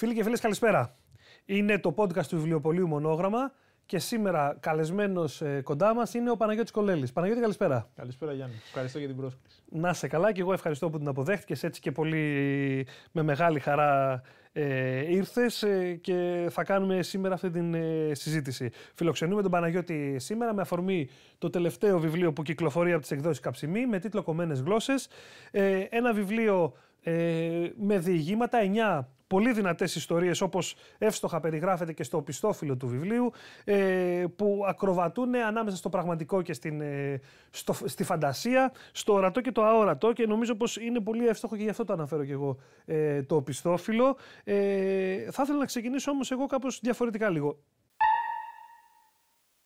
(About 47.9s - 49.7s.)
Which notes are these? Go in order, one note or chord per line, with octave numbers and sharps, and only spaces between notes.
A5 A#5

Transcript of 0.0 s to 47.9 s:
Φίλοι και φίλες καλησπέρα. Είναι το podcast του βιβλιοπολίου Μονόγραμμα και σήμερα καλεσμένος ε, κοντά μας είναι ο Παναγιώτης Κολέλης. Παναγιώτη καλησπέρα. Καλησπέρα Γιάννη. Ευχαριστώ για την πρόσκληση. Να σε καλά και εγώ ευχαριστώ που την αποδέχτηκες έτσι και πολύ με μεγάλη χαρά ε, ήρθες ε, και θα κάνουμε σήμερα αυτή την ε, συζήτηση. Φιλοξενούμε τον Παναγιώτη σήμερα με αφορμή το τελευταίο βιβλίο που κυκλοφορεί από τις εκδόσεις Καψιμή με τίτλο «Κομμένες γλώσσες». Ε, ένα βιβλίο ε, με διηγήματα, 9 πολύ δυνατές ιστορίες όπως εύστοχα περιγράφεται και στο πιστόφυλλο του βιβλίου ε, που ακροβατούν ανάμεσα στο πραγματικό και στην, ε, στο, στη φαντασία, στο ορατό και το αόρατο και νομίζω πως είναι πολύ εύστοχο και γι' αυτό το αναφέρω και εγώ ε, το πιστόφυλλο. Ε, θα ήθελα να ξεκινήσω όμως εγώ κάπως διαφορετικά λίγο.